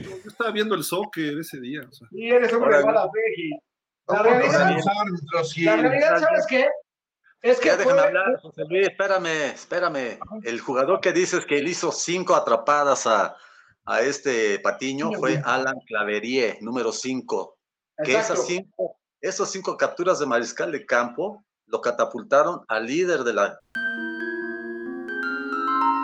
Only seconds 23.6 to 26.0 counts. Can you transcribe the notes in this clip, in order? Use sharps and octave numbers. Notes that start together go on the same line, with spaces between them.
A#3 G6
E4
F4 G#6
A#3
F4
C4
G#4 G6
F6
C#4
E4 E6
C6
C#4
A#5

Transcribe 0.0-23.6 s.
Yo, yo estaba viendo el soccer ese día. O sea. Sí, eres hombre de mala fe. La realidad, la realidad, ¿sabes qué? Es que Ya déjame fue- hablar, José Luis, espérame, espérame. El jugador que dices que le hizo cinco atrapadas a, a este Patiño fue Alan Claverie, número cinco. Que Exacto. esas cinco, esos cinco capturas de mariscal de campo lo catapultaron al líder de la,